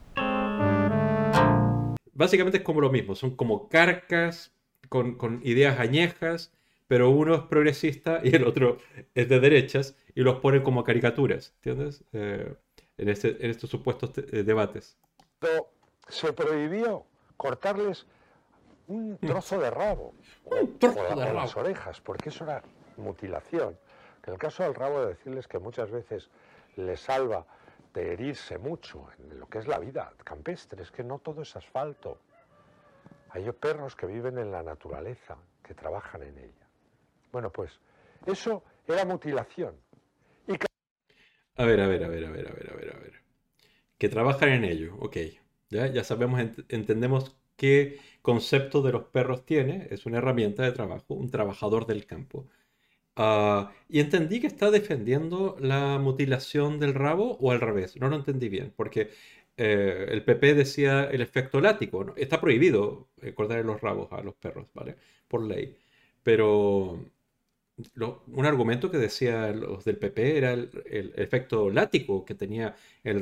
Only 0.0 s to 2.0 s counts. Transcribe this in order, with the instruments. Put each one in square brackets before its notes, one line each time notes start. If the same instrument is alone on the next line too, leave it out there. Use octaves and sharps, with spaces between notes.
[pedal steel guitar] G#3 A4 C#5 [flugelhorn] C4
[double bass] G#2 G3 [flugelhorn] D4
[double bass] D3 [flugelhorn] A3
[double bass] A#1 [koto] D3 F3 A#3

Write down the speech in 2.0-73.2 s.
básicamente es como lo mismo, son como carcas con, con ideas añejas, pero uno es progresista y el otro es de derechas y los pone como caricaturas, ¿entiendes? Eh, en, este- en estos supuestos te- eh, debates. se prohibió cortarles un trozo de rabo Un trozo o de o las orejas, porque eso era mutilación. En el caso del rabo, de decirles que muchas veces les salva de herirse mucho en lo que es la vida campestre, es que no todo es asfalto. Hay perros que viven en la naturaleza, que trabajan en ella. Bueno, pues eso era mutilación. A ver, a ver, a ver, a ver, a ver, a ver, a ver. Que trabajan en ello, ok. Ya, sabemos, ent- entendemos qué concepto de los perros tiene. Es una herramienta de trabajo, un trabajador del campo. Ah, y entendí que está defendiendo la mutilación del rabo o al revés. No lo entendí bien, porque eh, el PP decía el efecto látigo. ¿no? Está prohibido eh, cortarle los rabos a los perros, ¿vale? Por ley. Pero un argumento que decía los del PP era el, el efecto látigo que tenía el